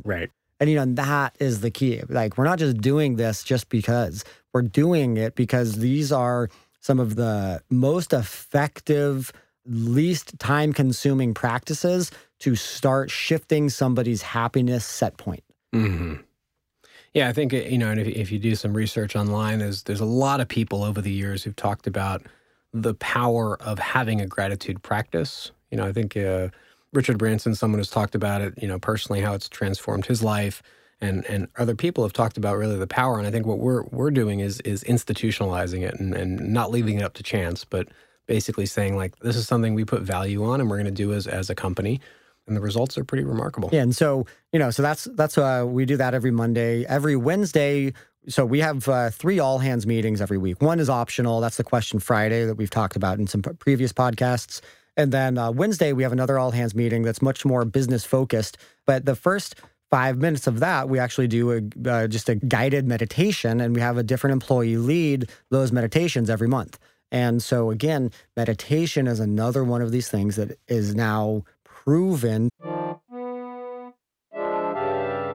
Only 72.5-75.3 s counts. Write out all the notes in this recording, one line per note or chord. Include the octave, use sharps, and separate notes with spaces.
D#3 F3 D5
B3
F3 G#3 D4 E5
G2 C#3 G4 E5 F5 A5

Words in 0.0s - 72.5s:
Right. And, you know, that is the key. Like, we're not just doing this just because, we're doing it because these are some of the most effective, least time consuming practices to start shifting somebody's happiness set point. Mm-hmm. Yeah, I think uh, you know, and if, if you do some research online, there's there's a lot of people over the years who've talked about the power of having a gratitude practice. You know, I think uh, Richard Branson, someone who's talked about it, you know, personally how it's transformed his life, and and other people have talked about really the power. And I think what we're we're doing is is institutionalizing it and, and not leaving it up to chance, but basically saying like this is something we put value on, and we're going to do as as a company and the results are pretty remarkable. Yeah, and so you know, so that's that's uh, we do that every Monday, every Wednesday. So we have uh, three all hands meetings every week. One is optional. That's the question Friday that we've talked about in some previous podcasts. And then uh, Wednesday we have another all hands meeting that's much more business focused. But the first five minutes of that, we actually do a, uh, just a guided meditation, and we have a different employee lead those meditations every month. And so again, meditation is another one of these things that is now proven